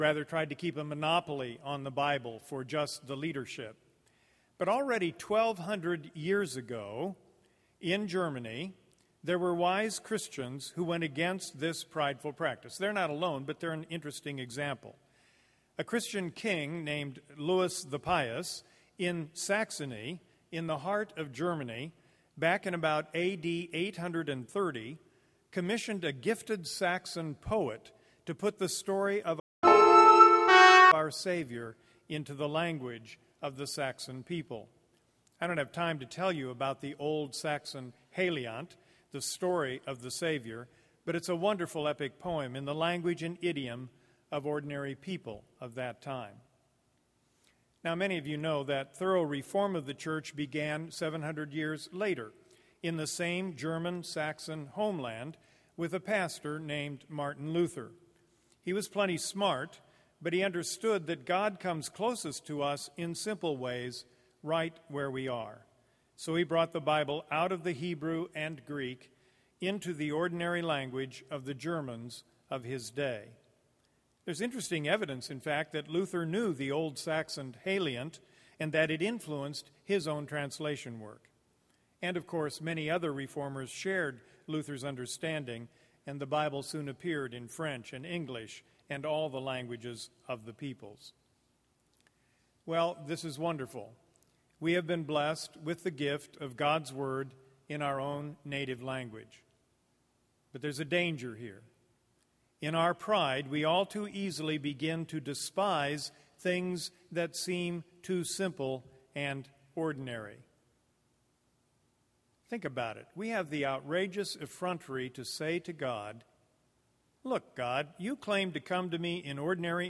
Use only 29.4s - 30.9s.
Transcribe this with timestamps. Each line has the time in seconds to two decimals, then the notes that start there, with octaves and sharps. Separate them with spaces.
29.63 F4 G#4 A4 E6
30.49 F#4 G6